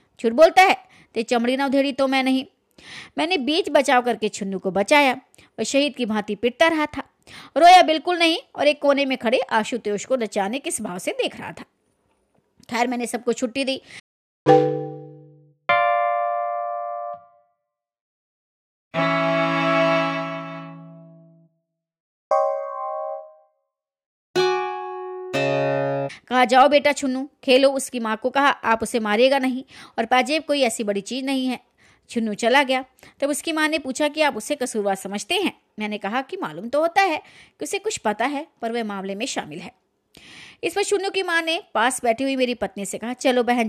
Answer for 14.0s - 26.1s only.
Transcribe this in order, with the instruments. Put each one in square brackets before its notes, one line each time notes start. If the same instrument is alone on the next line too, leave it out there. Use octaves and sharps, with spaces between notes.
[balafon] D3 D#4 G4 A4 B4 G5
[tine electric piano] D5 F5 C6 D6
[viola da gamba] E3 C#4 E4
[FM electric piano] C#5 D#5 G5 C6 C#6
[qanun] F#4 G#5 D6
C#3 D#5 A5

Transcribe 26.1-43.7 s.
कहा, जाओ बेटा छुन्नू, खेलो। उसकी माँ को कहा, आप उसे मारेगा नहीं और पाजेब, कोई ऐसी बड़ी चीज़ नहीं है। छुन्नू चला गया। तब उसकी माँ ने पूछा कि, आप उसे कसूरवार समझते हैं? मैंने कहा, कि मालूम तो होता है कि उसे कुछ पता है, पर वह मामले में शामिल है। इस पर शुन्नू की माँ ने पास बैठी हुई मेरी पत्नी से कहा, चलो बहन